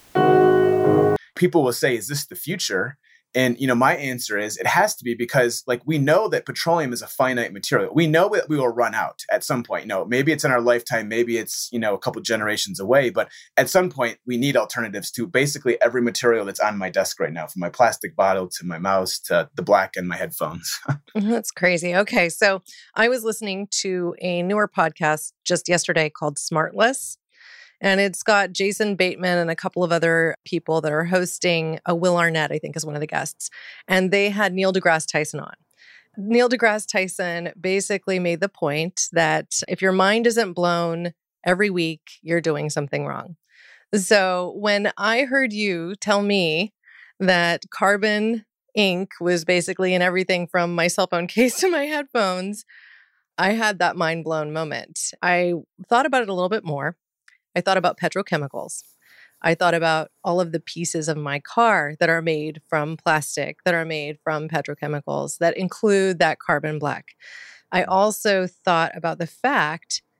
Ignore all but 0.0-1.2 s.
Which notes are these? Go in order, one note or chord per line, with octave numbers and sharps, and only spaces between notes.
G#1 G#2 D#3 G#3 F#4
G#1 G#2 D#3 G#3